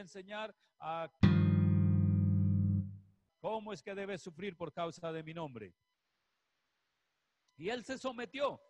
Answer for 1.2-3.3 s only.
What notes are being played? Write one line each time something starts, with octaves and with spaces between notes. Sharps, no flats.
G2 D#3 F3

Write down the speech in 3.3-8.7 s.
cómo es que debes sufrir por causa de mi nombre. Y él se sometió